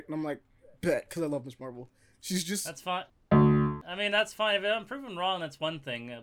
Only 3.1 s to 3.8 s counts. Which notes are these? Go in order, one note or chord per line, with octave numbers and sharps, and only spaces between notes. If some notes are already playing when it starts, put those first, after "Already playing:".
D2